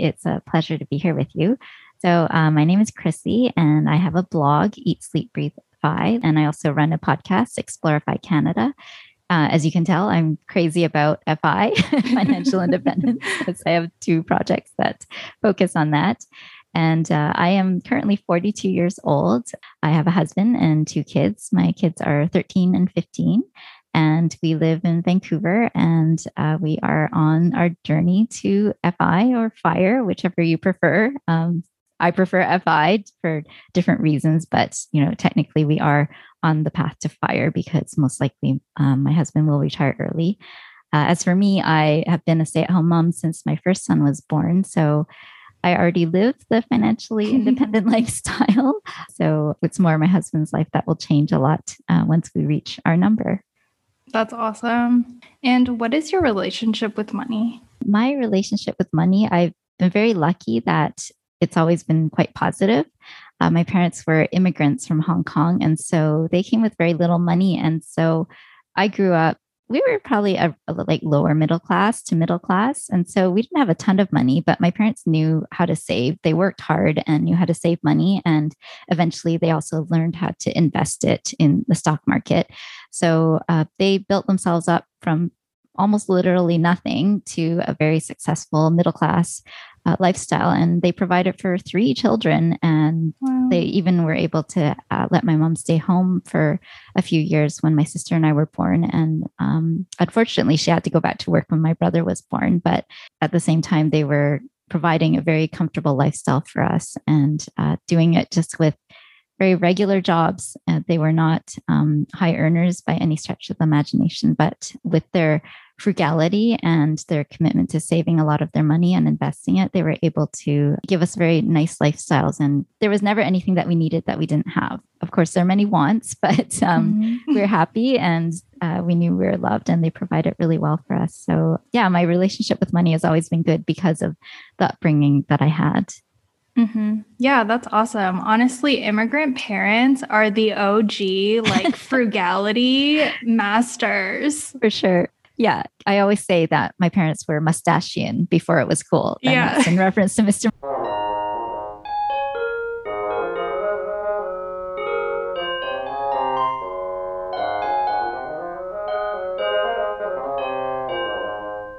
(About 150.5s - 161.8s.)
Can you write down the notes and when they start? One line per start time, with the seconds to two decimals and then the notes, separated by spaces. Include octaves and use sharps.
150.63 C#3
150.70 C3
150.77 A#2
150.84 G#2 A#5
151.09 G#2
151.34 A#2
151.46 F#2
151.52 G#2
151.85 G#5
152.10 C#5
152.35 A#4
152.85 G#2 G#4
153.02 G#2
153.10 A#4
153.19 F3
153.35 F3 G#4
153.48 F#3
153.61 G#3
153.73 F#3
153.85 G#3
154.02 G#3
154.19 F#3
154.77 G#4
154.86 A#4
155.36 F3 C5
155.62 C3 C#5
155.73 C3
155.86 C#3 G#5
156.12 C3 A#5
156.37 C6
156.61 F#2
157.33 F#5
157.37 G#2 F5
157.62 F#2 G#5
157.87 G#2 F#5
158.00 A#2
158.12 C3
158.25 D#3
158.37 F3
158.54 F#3
158.71 G#3
158.87 G#3 F#5
159.14 F#3
159.38 G#3 C5
159.51 G#3
159.64 A#3
159.76 G#3
159.99 G#3
160.05 F#3
160.16 C3
160.21 C#3
160.38 C3 C#5
160.89 A#2 C5
161.05 G#2
161.15 F#2
161.22 G#2
161.40 G#2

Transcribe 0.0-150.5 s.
It's a pleasure to be here with you. So, um, my name is Chrissy, and I have a blog, Eat, Sleep, Breathe, Fi, and I also run a podcast, Explore FI Canada. Uh, as you can tell, I'm crazy about FI, financial independence, because I have two projects that focus on that. And uh, I am currently 42 years old. I have a husband and two kids. My kids are 13 and 15. And we live in Vancouver and uh, we are on our journey to FI or FIRE, whichever you prefer. Um, I prefer FI for different reasons, but you know, technically we are on the path to FIRE because most likely um, my husband will retire early. Uh, as for me, I have been a stay at home mom since my first son was born. So I already live the financially independent lifestyle. So it's more my husband's life that will change a lot uh, once we reach our number. That's awesome. And what is your relationship with money? My relationship with money, I've been very lucky that it's always been quite positive. Uh, my parents were immigrants from Hong Kong, and so they came with very little money. And so I grew up we were probably a, a, like lower middle class to middle class and so we didn't have a ton of money but my parents knew how to save. They worked hard and knew how to save money and eventually they also learned how to invest it in the stock market. So uh, they built themselves up from almost literally nothing to a very successful middle class uh, lifestyle and they provided for three children and wow. they even were able to uh, let my mom stay home for a few years when my sister and i were born and um, unfortunately she had to go back to work when my brother was born but at the same time they were providing a very comfortable lifestyle for us and uh, doing it just with very regular jobs. Uh, they were not um, high earners by any stretch of the imagination, but with their frugality and their commitment to saving a lot of their money and investing it, they were able to give us very nice lifestyles. And there was never anything that we needed that we didn't have. Of course, there are many wants, but um, mm-hmm. we are happy and uh, we knew we were loved and they provided really well for us. So, yeah, my relationship with money has always been good because of the upbringing that I had. Mm-hmm. Yeah, that's awesome. Honestly, immigrant parents are the OG, like frugality masters. For sure. Yeah, I always say that my parents were mustachian before it was cool. yeah, in reference to Mr.